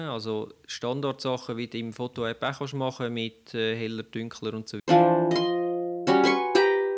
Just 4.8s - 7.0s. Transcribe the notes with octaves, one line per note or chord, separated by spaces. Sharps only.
E3 F3 D4 C5
D#5 C6
G3 C#4 F#4
B4 G#5 C6 C#6
G4 B4 G5 A#5